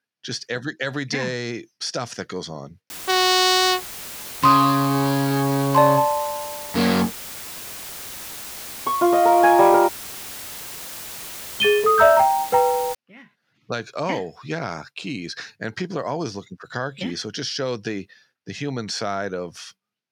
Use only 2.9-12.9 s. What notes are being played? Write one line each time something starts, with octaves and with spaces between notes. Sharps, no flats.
F#4
C#3 C6 D#6
D5 A5 C6
A5
F#2 A#3
C#6
F4
D#5
A#4
G#5
G3
A#4
G#4 A6 D#7 G7
A4 D#6
D5 E5 A#5 E6 G6
G5 A#5
B4 G5 A#5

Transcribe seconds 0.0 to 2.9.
just every everyday stuff that goes on.